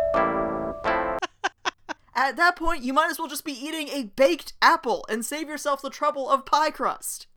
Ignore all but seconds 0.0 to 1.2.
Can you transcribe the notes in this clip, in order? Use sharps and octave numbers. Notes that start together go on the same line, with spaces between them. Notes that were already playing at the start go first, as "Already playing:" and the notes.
Already playing: D5 E5
A1 A2 G3 A#3 E4 D6
A2 F3 A3 C4 E4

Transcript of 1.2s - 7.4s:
At that point, you might as well just be eating a baked apple and save yourself the trouble of pie crust.